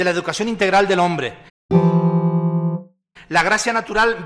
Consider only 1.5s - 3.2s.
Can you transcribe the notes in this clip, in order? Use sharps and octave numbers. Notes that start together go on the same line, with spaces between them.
E3 F3 G4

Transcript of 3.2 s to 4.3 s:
La gracia natural